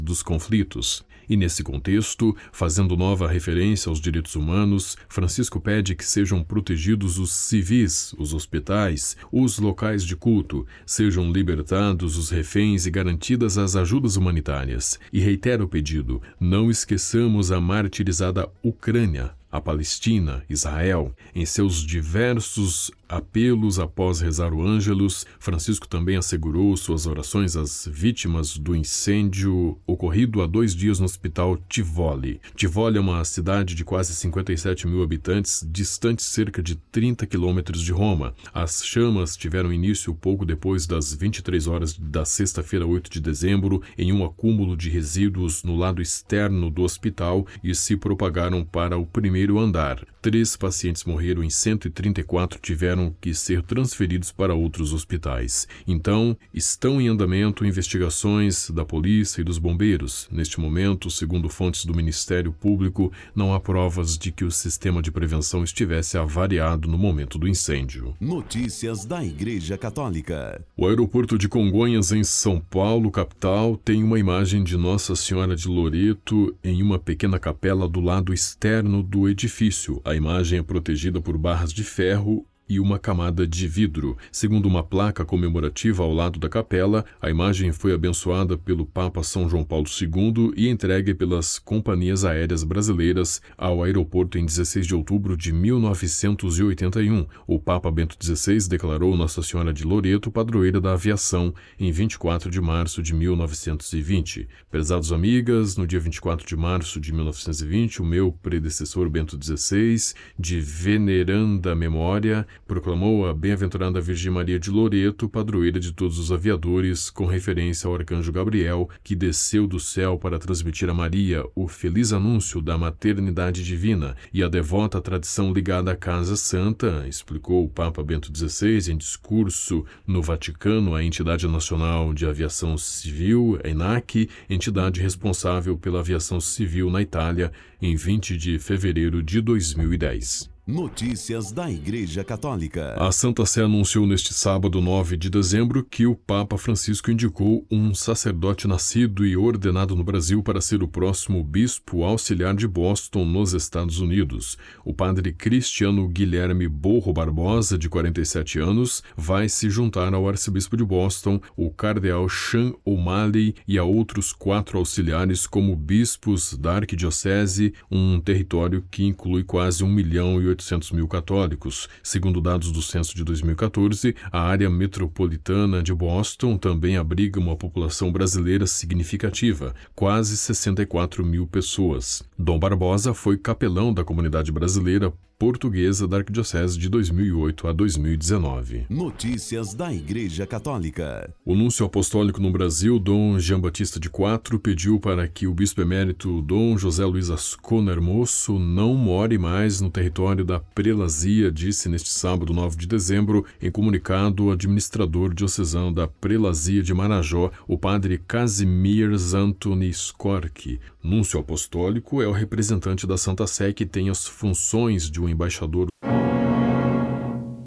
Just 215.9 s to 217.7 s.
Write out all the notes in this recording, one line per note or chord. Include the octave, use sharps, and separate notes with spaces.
F1 B1 E2 B2 A#3 C#4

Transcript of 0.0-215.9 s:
dos conflitos. E nesse contexto, fazendo nova referência aos direitos humanos, Francisco pede que sejam protegidos os civis, os hospitais, os locais de culto, sejam libertados os reféns e garantidas as ajudas humanitárias. E reitera o pedido: não esqueçamos a martirizada Ucrânia, a Palestina, Israel, em seus diversos apelos após rezar o Ângelus, Francisco também assegurou suas orações às vítimas do incêndio ocorrido há dois dias no hospital Tivoli. Tivoli é uma cidade de quase 57 mil habitantes, distante cerca de 30 quilômetros de Roma. As chamas tiveram início pouco depois das 23 horas da sexta-feira, 8 de dezembro, em um acúmulo de resíduos no lado externo do hospital e se propagaram para o primeiro primeiro andar. Três pacientes morreram e 134 tiveram que ser transferidos para outros hospitais. Então, estão em andamento investigações da polícia e dos bombeiros. Neste momento, segundo fontes do Ministério Público, não há provas de que o sistema de prevenção estivesse avariado no momento do incêndio. Notícias da Igreja Católica. O aeroporto de Congonhas, em São Paulo, capital, tem uma imagem de Nossa Senhora de Loreto em uma pequena capela do lado externo do edifício. A imagem é protegida por barras de ferro e uma camada de vidro. Segundo uma placa comemorativa ao lado da capela, a imagem foi abençoada pelo Papa São João Paulo II e entregue pelas companhias aéreas brasileiras ao aeroporto em 16 de outubro de 1981. O Papa Bento XVI declarou Nossa Senhora de Loreto padroeira da aviação em 24 de março de 1920. Prezados amigas, no dia 24 de março de 1920, o meu predecessor Bento XVI, de veneranda memória, proclamou a bem-aventurada Virgem Maria de Loreto, padroeira de todos os aviadores, com referência ao arcanjo Gabriel, que desceu do céu para transmitir a Maria o feliz anúncio da maternidade divina e a devota tradição ligada à Casa Santa, explicou o Papa Bento XVI em discurso no Vaticano à Entidade Nacional de Aviação Civil, ENAC, entidade responsável pela aviação civil na Itália, em 20 de fevereiro de 2010. Notícias da Igreja Católica. A Santa Sé anunciou neste sábado 9 de dezembro que o Papa Francisco indicou um sacerdote nascido e ordenado no Brasil para ser o próximo bispo auxiliar de Boston, nos Estados Unidos. O padre Cristiano Guilherme Borro Barbosa, de 47 anos, vai se juntar ao arcebispo de Boston, o cardeal Sean O'Malley e a outros quatro auxiliares como bispos da arquidiocese, um território que inclui quase um milhão e 800 mil católicos. Segundo dados do censo de 2014, a área metropolitana de Boston também abriga uma população brasileira significativa, quase 64 mil pessoas. Dom Barbosa foi capelão da comunidade brasileira portuguesa da Arquidiocese de 2008 a 2019. Notícias da Igreja Católica. O núncio apostólico no Brasil, Dom Jean Batista de Quatro, pediu para que o bispo emérito Dom José Luiz Ascona Hermoso não more mais no território da prelazia, disse neste sábado 9 de dezembro, em comunicado o administrador diocesano da prelazia de Marajó, o padre Casimir Antoni Skorki. Núncio apostólico é o representante da Santa Sé que tem as funções de um embaixador